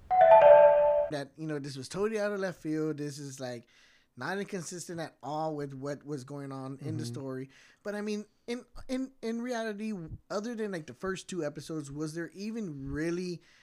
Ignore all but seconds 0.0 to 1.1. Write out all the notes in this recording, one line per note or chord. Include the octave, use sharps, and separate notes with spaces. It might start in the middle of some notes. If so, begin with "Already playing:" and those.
F#5
E5
A5
D5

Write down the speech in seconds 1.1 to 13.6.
That you know, this was totally out of left field. This is like not inconsistent at all with what was going on in the story. But I mean, in in in reality, other than like the first two episodes, was there even really